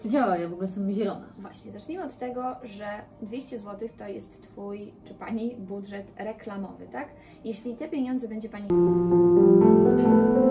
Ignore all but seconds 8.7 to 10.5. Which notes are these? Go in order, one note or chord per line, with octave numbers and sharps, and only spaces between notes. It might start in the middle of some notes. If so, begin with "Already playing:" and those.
Already playing: F3
F3
F3
G3
A3
B3
A3
B3
C4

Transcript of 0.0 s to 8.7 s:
to działa, ja w ogóle jestem zielona. Właśnie, zacznijmy od tego, że 200 zł to jest Twój czy Pani budżet reklamowy, tak? Jeśli te pieniądze będzie Pani